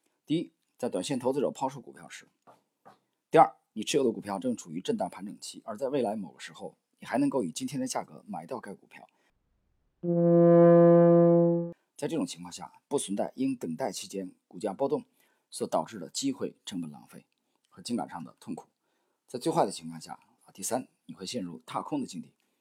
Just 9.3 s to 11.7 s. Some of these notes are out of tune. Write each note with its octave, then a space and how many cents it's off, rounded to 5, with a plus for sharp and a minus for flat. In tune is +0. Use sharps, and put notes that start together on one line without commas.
F3 -40